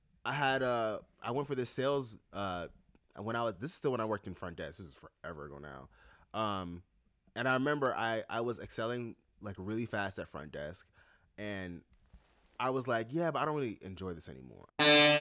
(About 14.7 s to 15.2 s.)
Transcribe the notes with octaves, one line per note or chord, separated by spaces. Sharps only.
D3